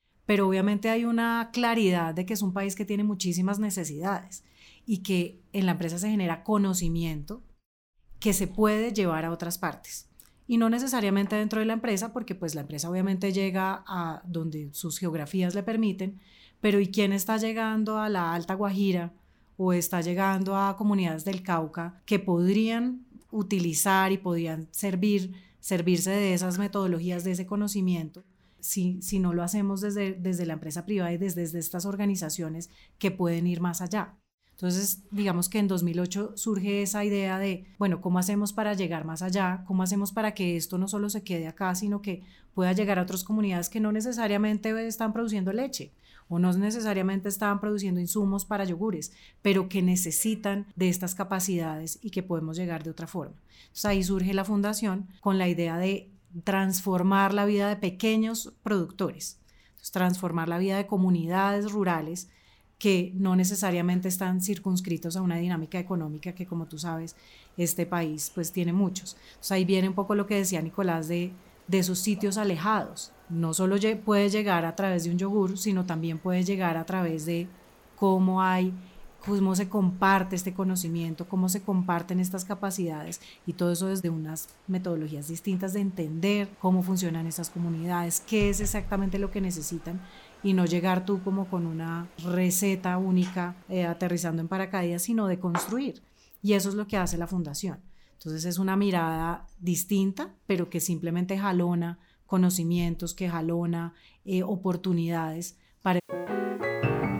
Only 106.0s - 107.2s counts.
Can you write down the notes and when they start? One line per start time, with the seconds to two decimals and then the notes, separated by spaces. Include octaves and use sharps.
106.09 F3 C#5
106.27 G#3 B3 F#4 G4
106.59 A#2 G#4 C#5 B6
106.82 C2 D#3 F#4 G#4 E7
107.02 E1 G2 C#7